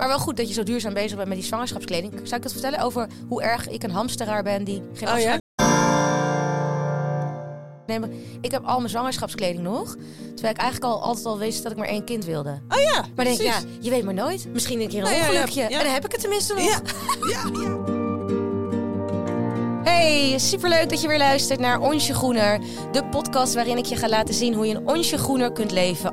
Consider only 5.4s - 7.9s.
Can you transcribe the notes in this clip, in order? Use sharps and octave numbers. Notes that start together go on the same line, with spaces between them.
A#2 D3 F3 G3 A#3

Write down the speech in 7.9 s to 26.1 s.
ja? nemen? Ik heb al mijn zwangerschapskleding nog. Terwijl ik eigenlijk al altijd al wist dat ik maar één kind wilde. Oh ja, Maar denk ik, ja, je weet maar nooit. Misschien een keer een Nou ja, ongelukje. ja. En dan heb ik het tenminste nog. Ja, ja, ja. Hey, superleuk dat je weer luistert naar Onsje Groener. De podcast waarin ik je ga laten zien hoe je een onsje groener kunt leven.